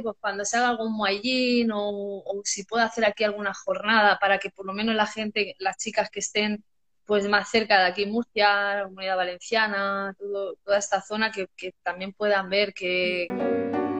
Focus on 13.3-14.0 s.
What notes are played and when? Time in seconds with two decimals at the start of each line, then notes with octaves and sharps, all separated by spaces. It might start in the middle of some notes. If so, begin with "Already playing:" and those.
Already playing: G3 B3
13.39 A#3 C#4
13.73 D4 F#4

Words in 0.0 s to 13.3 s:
pues cuando se haga algún muayín o, o, si puedo hacer aquí alguna jornada para que por lo menos la gente, las chicas que estén pues más cerca de aquí, Murcia, la Comunidad Valenciana, todo, toda esta zona, que, que también puedan ver que,